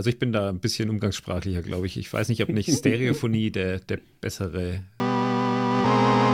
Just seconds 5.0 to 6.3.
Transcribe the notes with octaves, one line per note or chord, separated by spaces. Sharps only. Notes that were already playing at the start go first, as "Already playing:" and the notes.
Already playing: B2 G3 B3
B2 G#3 C4 A#4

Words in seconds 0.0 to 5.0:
Also ich bin da ein bisschen umgangssprachlicher, glaube ich. Ich weiß nicht, ob nicht Stereophonie der, der bessere